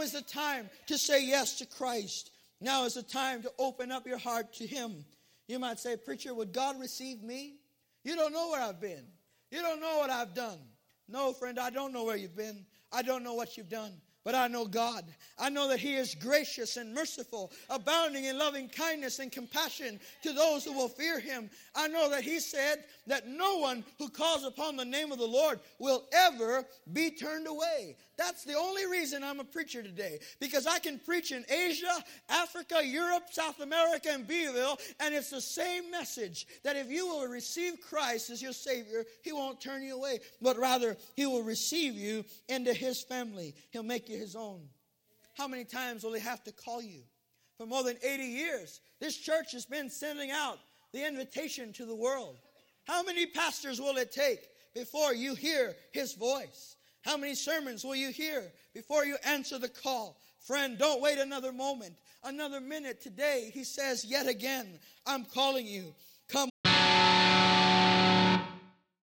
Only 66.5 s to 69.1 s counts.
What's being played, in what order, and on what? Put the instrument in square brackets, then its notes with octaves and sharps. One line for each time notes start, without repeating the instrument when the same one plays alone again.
[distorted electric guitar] F#3 D4